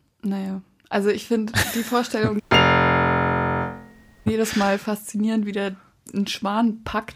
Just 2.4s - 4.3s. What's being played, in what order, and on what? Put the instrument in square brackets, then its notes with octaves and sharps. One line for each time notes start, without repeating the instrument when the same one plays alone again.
[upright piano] F1 C7 F7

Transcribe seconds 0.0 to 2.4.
Naja. Also ich finde die Vorstellung